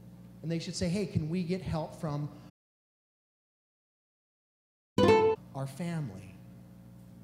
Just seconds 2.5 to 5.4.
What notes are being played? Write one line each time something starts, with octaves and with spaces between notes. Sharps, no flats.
B4
F4
A4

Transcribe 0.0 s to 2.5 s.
And they should say, hey, can we get help from